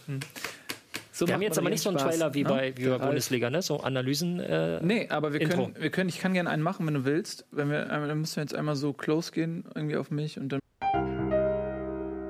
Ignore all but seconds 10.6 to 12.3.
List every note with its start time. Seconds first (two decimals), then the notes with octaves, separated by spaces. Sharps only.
10.82 G5
10.93 C2 F5
11.19 C2
11.31 D#5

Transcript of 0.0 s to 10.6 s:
Genau. Hm. So wir haben jetzt aber nicht so einen Trailer wie ne? bei, wie bei Bundesliga, ne? So Analysen. Äh, nee, aber wir können, wir können, ich kann gerne einen machen, wenn du willst. Wenn wir, dann müssen wir jetzt einmal so close gehen, irgendwie auf mich, und dann